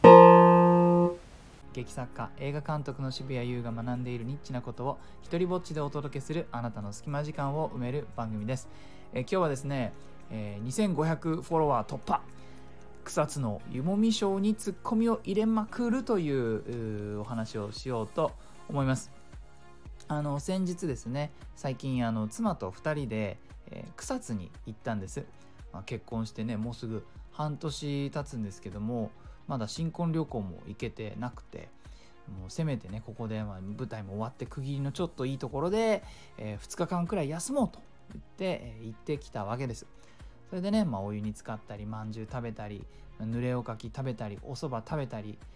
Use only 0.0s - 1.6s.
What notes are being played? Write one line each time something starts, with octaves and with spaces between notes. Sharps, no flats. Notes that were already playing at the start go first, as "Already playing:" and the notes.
F3 A#4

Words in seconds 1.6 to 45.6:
劇作家映画監督の渋谷優が学んでいるニッチなことを一人ぼっちでお届けするあなたの隙間時間を埋める番組です。え今日はですね、えー、2500フォロワー突破。草津の湯もみショーにツッコミを入れまくるというお話をしようと思います。あの先日ですね最近あの妻と2人で、えー、草津に行ったんです、まあ、結婚してねもうすぐ半年経つんですけどもまだ新婚旅行も行けてなくてもうせめてねここでま舞台も終わって区切りのちょっといいところで、えー、2日間くらい休もうと 言って、えー、行ってきたわけです。それでね、まあ、お湯に浸かったりまんじゅう食べたり濡れおかき食べたりおそば食べたり